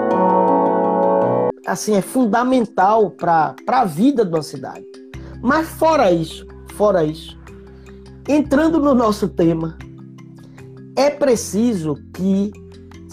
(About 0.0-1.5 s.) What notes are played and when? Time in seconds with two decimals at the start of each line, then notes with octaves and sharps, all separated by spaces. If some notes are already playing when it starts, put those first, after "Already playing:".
Already playing: A2 A3 B3 F#4
0.11 F#3
0.29 A3
0.48 C#4
0.66 F#3
0.84 F#3
1.03 A3
1.22 B2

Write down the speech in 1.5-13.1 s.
assim é fundamental para a vida de uma cidade. Mas fora isso, fora isso, entrando no nosso tema, é preciso que